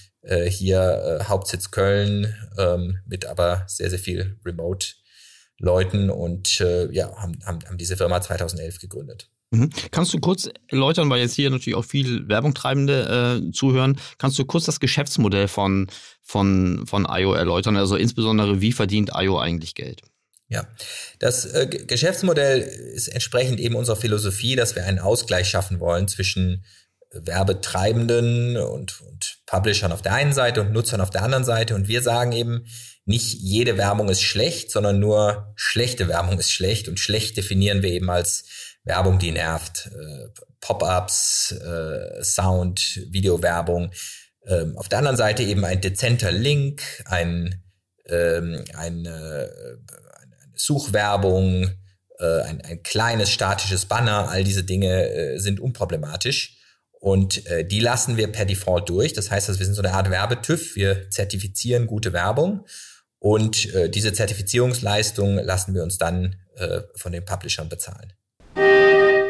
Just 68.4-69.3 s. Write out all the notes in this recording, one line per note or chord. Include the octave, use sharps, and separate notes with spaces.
G4 D#5